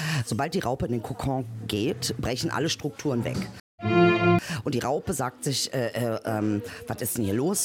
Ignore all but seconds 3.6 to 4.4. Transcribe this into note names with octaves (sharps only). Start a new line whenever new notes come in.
A2 F3 F4